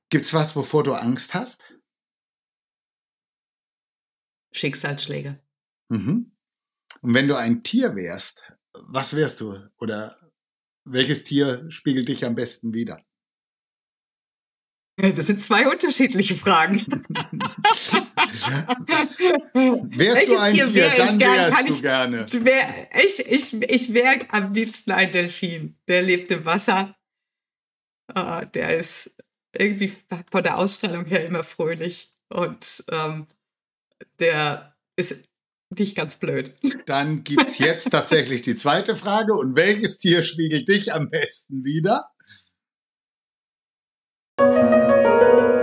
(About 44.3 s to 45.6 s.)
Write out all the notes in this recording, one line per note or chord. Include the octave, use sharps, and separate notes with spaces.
B3 C#5
D#5
A#2
D#5
A#2
C#5
G#3 A#4
B4
B3
B4